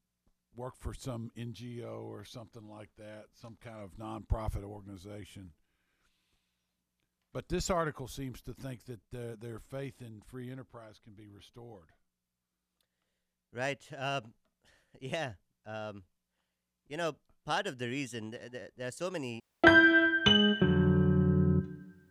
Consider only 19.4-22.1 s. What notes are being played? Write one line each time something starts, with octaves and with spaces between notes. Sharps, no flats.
E4 G6
G#3 F#7
F2 D3 F#3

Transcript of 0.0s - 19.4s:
work for some NGO or something like that, some kind of nonprofit organization. But this article seems to think that uh, their faith in free enterprise can be restored. Right. Um, yeah. Um, you know, part of the reason th- th- there are so many.